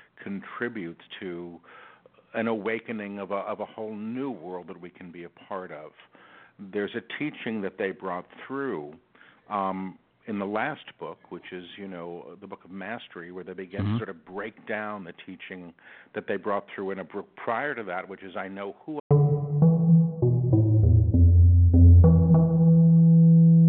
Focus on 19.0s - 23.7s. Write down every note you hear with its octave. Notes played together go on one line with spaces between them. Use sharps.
D3
E3
B2
A2
E2
F2
F2
E3
E3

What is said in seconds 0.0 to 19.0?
contributes to an awakening of a, of a whole new world that we can be a part of. There's a teaching that they brought through um, in the last book, which is, you know, the book of mastery, where they begin mm-hmm. to sort of break down the teaching that they brought through in a book prior to that, which is I know who